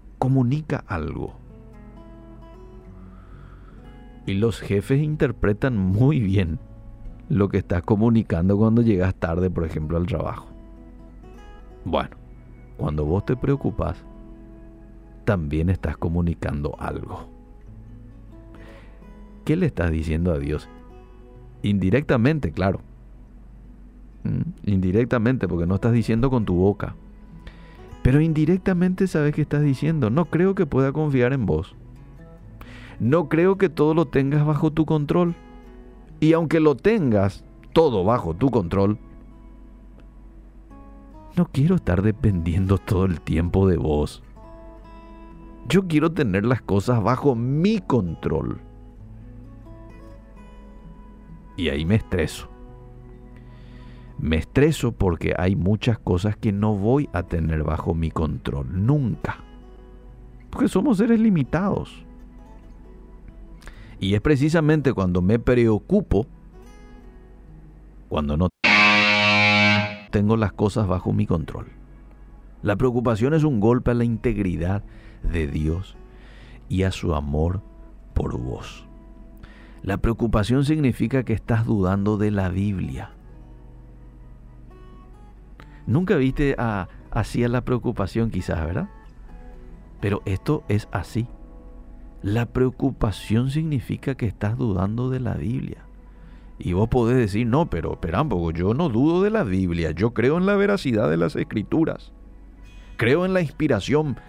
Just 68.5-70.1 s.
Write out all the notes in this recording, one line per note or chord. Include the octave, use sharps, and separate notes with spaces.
E2 G#2